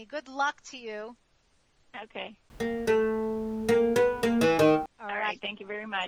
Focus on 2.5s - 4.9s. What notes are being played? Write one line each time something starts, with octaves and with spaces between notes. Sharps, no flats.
A#3
A3
A#3
B3
A#3
E3
D#3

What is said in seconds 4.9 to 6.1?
All, All right. right. Thank you very much.